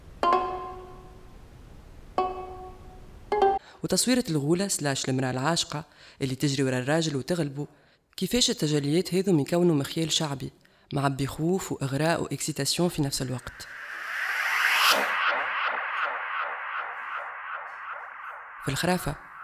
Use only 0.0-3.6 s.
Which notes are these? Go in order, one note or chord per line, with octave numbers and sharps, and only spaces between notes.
F4
F#4
F#4
G#4
G4